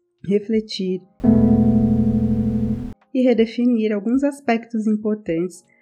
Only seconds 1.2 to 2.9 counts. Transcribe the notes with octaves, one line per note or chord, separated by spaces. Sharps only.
E2 B2 G#3 A3 B3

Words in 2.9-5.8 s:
e redefinir alguns aspectos importantes